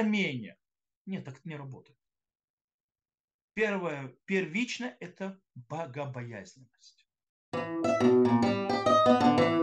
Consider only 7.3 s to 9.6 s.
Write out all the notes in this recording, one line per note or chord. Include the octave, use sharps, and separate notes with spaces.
E3
E5
B2
A#2
G3
G4
D#5
B3
D3
E3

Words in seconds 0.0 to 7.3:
менее. Нет, так это не работает. Первое, первично, это богобоязненность.